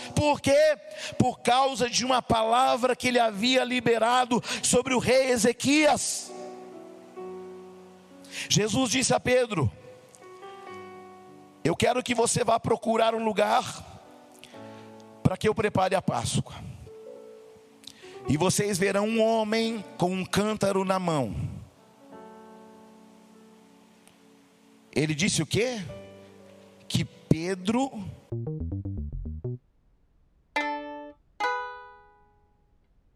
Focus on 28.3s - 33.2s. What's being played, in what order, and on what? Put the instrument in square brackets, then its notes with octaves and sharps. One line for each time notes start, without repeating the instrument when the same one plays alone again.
[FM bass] A#2
D#3
E2
G2
G2
D2
F1
D#2
B2
[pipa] D4 A4
G#4 B4